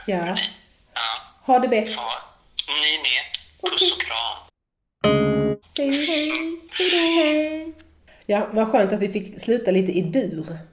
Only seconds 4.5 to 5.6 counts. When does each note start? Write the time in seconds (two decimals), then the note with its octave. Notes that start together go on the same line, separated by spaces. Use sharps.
5.04 D2 C#3 G#3